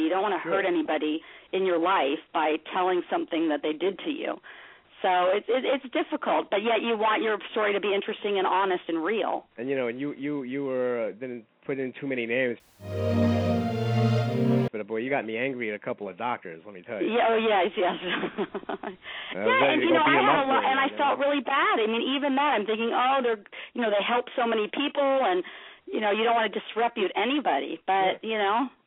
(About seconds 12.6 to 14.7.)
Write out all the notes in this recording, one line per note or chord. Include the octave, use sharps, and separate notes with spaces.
G2 F3 A#3 D#5
A#2 A3 F5
D#5
C3 G3 A#3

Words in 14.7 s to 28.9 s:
but boy, you got me angry at a couple of doctors. Let me tell you. Yeah, oh yes, yes. yeah, and you know, I had a lot, and I felt really bad. I mean, even that, I'm thinking, oh, they're, you know, they help so many people, and you know, you don't want to disrepute anybody, but you know,